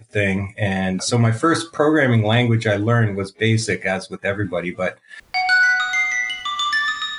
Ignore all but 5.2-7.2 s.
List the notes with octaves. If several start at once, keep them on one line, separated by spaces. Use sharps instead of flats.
F#5
F#6
B6
D#6
C7
B6
F#7
D6
D6
A6
D#6
D#6